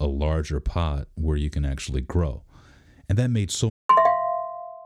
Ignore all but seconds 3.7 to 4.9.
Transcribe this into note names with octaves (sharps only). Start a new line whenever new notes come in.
C6
E5
F5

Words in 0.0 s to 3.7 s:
a larger pot where you can actually grow. And that made so